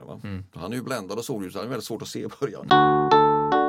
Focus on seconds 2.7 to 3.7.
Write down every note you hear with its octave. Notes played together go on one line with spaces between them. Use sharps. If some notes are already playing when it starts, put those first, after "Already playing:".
D2 F#4
D2 A4
D3 F#4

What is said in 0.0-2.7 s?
Va? Mm. Han är ju bländad av solljuset, han är väldigt svårt att se i början.